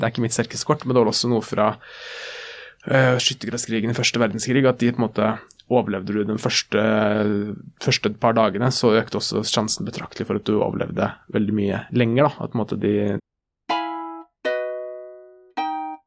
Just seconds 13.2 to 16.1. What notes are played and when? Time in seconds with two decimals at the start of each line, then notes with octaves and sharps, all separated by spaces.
13.69 E4 F5 G#5 B5
14.45 F#4 B4 D#5
15.57 D#4 G5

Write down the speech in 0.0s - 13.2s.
Det er ikke mitt sterkeste kort, men det var også noe fra uh, skyttergravskrigen i første verdenskrig, at de på en måte Overlevde du de første, første, par dagene, så økte også sjansen betraktelig for at du overlevde veldig mye lenger. da, At på en måte de